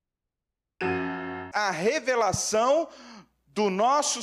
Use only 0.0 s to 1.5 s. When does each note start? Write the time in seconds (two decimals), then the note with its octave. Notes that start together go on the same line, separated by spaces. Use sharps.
0.81 F#2 F3 F#4 G#6 D#7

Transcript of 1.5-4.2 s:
a revelação do nosso